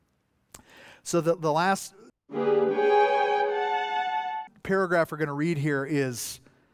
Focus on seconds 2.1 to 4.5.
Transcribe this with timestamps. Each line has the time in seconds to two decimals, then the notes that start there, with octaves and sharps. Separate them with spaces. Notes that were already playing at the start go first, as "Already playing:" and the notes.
2.31 D3 A#3 G4 G#4 B4
2.72 G#4 B4 C#5 G5 G#5
3.50 F#5 A5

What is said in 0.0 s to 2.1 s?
So, the, the last